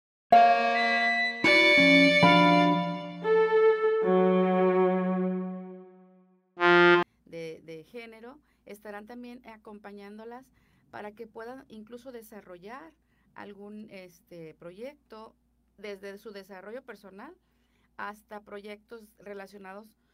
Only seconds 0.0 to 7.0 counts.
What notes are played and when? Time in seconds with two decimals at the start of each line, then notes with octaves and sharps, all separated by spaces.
0.32 A#3 C#5 F5
0.75 B6
1.44 E4 F#4 D5 C#7
1.77 F3 C#4
2.23 F3 D4 F#4 F5 B5
3.24 A4
4.05 F#3
6.59 F3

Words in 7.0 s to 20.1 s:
de, de, género, estarán también acompañándolas para que puedan incluso desarrollar algún este proyecto desde su desarrollo personal hasta proyectos relacionados